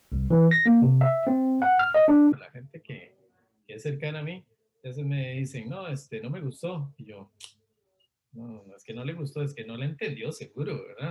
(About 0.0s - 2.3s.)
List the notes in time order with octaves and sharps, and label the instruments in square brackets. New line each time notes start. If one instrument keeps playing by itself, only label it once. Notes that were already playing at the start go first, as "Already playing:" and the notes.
[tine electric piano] C2
E3
A#6
A#3
C3
E5
C4
F#5
F6
D#5
D4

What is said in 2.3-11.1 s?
A la gente que, que es cercana a mí. Entonces me dicen, no, este, no me gustó. Y yo, no, no es que no le gustó, es que no la entendió seguro, ¿verdad?